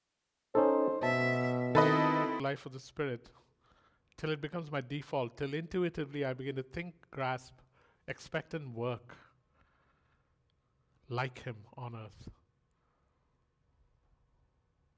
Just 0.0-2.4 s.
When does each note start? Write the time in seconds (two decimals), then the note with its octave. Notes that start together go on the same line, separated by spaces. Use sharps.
0.55 C#4 D#4 A4 C5
1.03 B2 E5 A5
1.75 D#3 C4 E4 A4 B4 D#5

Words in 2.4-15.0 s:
life of the Spirit till it becomes my default, till intuitively I begin to think, grasp, expect, and work like Him on earth.